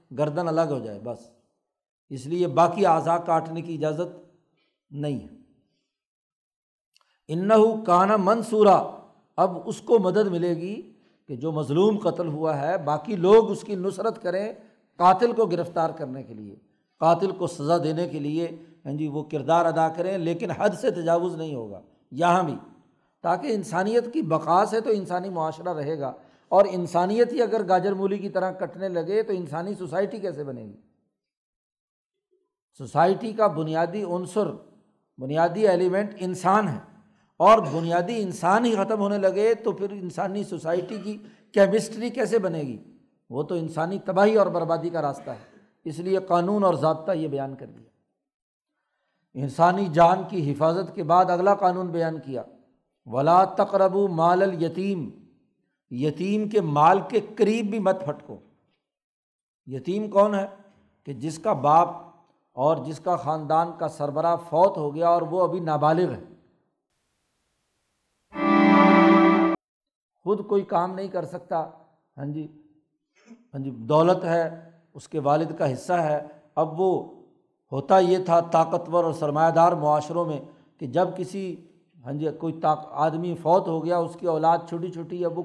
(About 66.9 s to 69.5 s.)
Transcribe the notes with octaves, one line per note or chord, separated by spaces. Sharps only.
F#3 G#3 D4 E4 G4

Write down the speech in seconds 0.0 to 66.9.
گردن الگ ہو جائے، بس۔ اس لیے باقی اعضاء کاٹنے کی اجازت نہیں ہے۔ ان سوسائٹی کا بنیادی عنصر، بنیادی ایلیمنٹ انسان ہے۔ اور بنیادی انسان ہی ختم ہونے لگے تو پھر انسانی سوسائٹی کی کیمسٹری کیسے بنے گی؟ وہ تو انسانی تباہی اور بربادی کا راستہ ہے۔ اس لیے قانون اور ضابطہ یہ بیان کر دیا۔ انسانی جان کی حفاظت کے بعد اگلا قانون بیان کیا۔ ولا تقرب مال ال یتیم یتیم کے مال کے قریب بھی مت پھٹکو۔ یتیم کون ہے؟ کہ جس کا باپ اور جس کا خاندان کا سربراہ فوت ہو گیا اور وہ ابھی نابالغ ہے۔